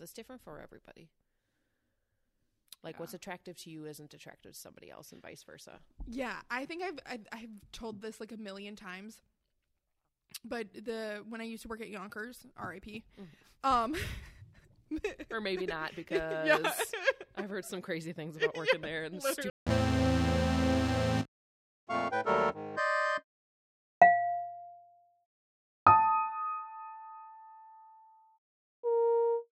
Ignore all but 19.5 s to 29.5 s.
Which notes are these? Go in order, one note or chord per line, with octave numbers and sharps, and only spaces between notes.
E2 A2 C4
F2 A#2 A3 F5 C#6
A2 B4 G5
D#2 F#3 G3 A3 A4 A#4
G#2 D#3
D5 D#5 C6 G6
F5
A5 D#6
A#4